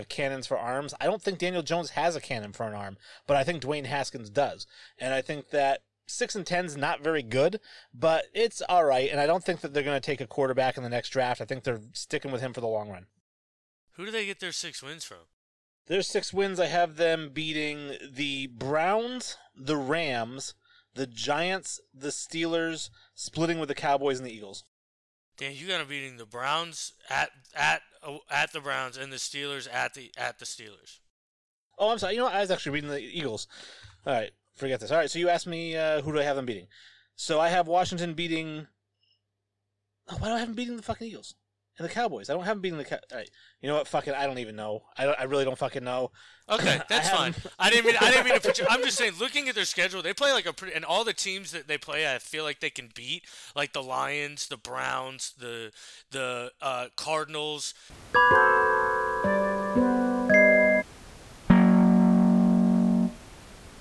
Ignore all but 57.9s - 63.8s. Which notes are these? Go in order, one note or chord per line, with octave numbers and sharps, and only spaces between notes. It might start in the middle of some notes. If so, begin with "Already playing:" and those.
B4 B5 D6 G#6
F#4 A4 C5 C6 G6
G3 D5
B3 B4 C5
G3 D#5 G#6 C7
F#3 A#3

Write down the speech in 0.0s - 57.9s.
have cannons for arms. I don't think Daniel Jones has a cannon for an arm, but I think Dwayne Haskins does. And I think that six and ten's not very good, but it's all right. And I don't think that they're going to take a quarterback in the next draft. I think they're sticking with him for the long run. Who do they get their six wins from? There's six wins. I have them beating the Browns, the Rams, the Giants, the Steelers, splitting with the Cowboys and the Eagles. Dan, you got them beating the Browns at at at the Browns and the Steelers at the at the Steelers. Oh, I'm sorry. You know what? I was actually reading the Eagles. All right, forget this. All right, so you asked me uh, who do I have them beating? So I have Washington beating. Oh, why do I have them beating the fucking Eagles? And the Cowboys. I don't have them beating the. Cow- right. You know what? Fucking, I don't even know. I, I really don't fucking know. Okay, that's I fine. I didn't mean. I didn't mean to put you. I'm just saying. Looking at their schedule, they play like a pretty. And all the teams that they play, I feel like they can beat, like the Lions, the Browns, the the uh, Cardinals,